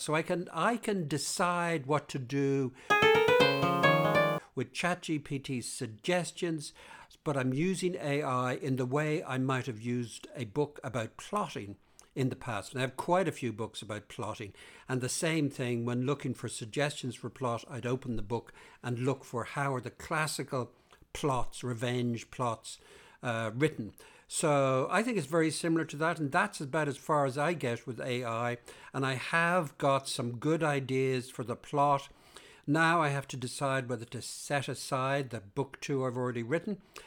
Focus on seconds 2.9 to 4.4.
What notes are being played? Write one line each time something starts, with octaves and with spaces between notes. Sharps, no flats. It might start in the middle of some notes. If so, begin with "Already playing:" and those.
G#4
A4
A#4
B4
C#3 C5
F3
D#3 C#5
G#3
D5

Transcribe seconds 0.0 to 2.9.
So I can I can decide what to do